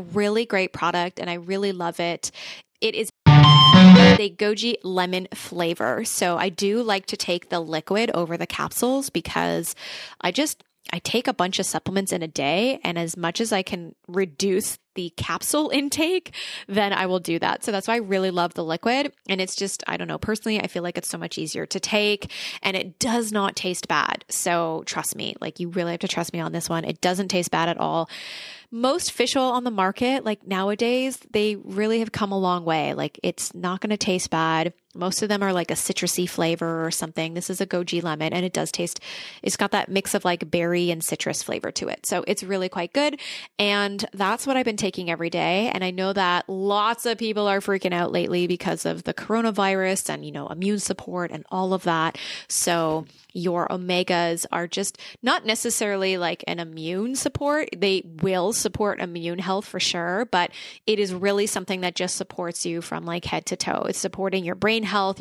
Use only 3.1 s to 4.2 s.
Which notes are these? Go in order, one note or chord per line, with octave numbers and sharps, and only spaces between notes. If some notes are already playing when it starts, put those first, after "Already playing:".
D3
C6
F#3 C#5
B4 F5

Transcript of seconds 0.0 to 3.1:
really great product and I really love it. It is